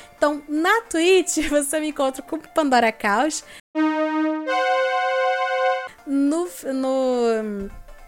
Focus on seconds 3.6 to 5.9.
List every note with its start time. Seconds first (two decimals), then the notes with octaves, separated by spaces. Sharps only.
3.75 D#4
4.46 C5 F#5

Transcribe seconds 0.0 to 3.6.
Então, na Twitch, você me encontra com Pandora Caos,